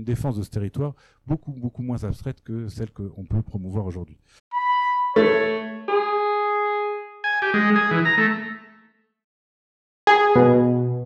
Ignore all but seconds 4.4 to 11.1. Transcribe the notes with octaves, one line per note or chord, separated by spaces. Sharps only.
B5
A3 C#5
G#4
G#5
G4
G#3
G#4
E3
A#5
A3
G#4
B2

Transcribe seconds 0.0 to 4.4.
défense de ce territoire beaucoup beaucoup moins abstraite que celle qu'on peut promouvoir aujourd'hui.